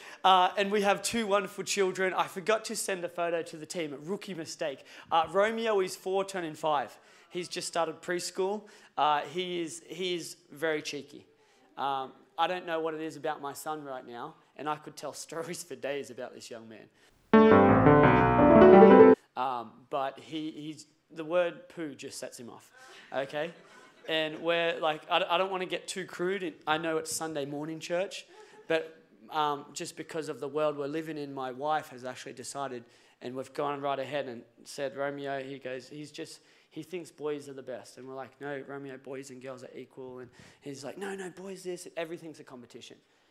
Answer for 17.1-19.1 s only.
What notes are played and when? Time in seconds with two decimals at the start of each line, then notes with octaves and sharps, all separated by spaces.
17.33 A3 D4
17.51 G2 C4
17.69 A1
17.86 D3
18.03 B1
18.21 B1
18.39 E2 D4
18.50 E4
18.55 A3
18.61 F#4
18.73 G3 G4
18.81 A4
18.90 C4 B4
18.99 A4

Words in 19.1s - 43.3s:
Um, but he, he's, the word poo just sets him off, okay? And we're like, I, I don't want to get too crude. I know it's Sunday morning church, but um, just because of the world we're living in, my wife has actually decided, and we've gone right ahead and said, Romeo, he goes, he's just, he thinks boys are the best. And we're like, no, Romeo, boys and girls are equal. And he's like, no, no, boys this, everything's a competition.